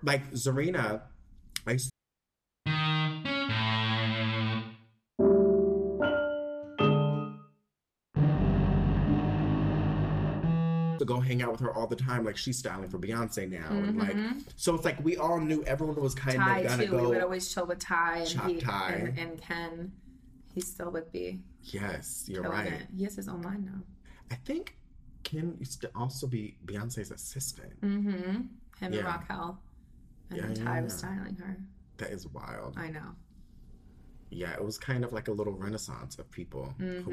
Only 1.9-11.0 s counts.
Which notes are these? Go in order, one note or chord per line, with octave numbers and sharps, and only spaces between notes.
D#3
C#4
A2
D2 F#3 G3 E4
D4 F6 F#7
D3 G#3 G#4 D#6 E7 G7
D3 E3 G#3 D4
F#1 E2 D3 G3
G1 G#2 D#3 D4
E3